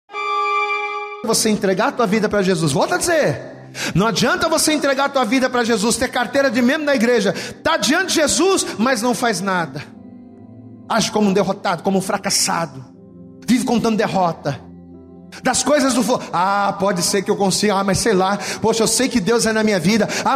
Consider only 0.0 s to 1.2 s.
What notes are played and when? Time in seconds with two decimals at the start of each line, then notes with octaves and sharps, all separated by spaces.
0.11 G#4 D6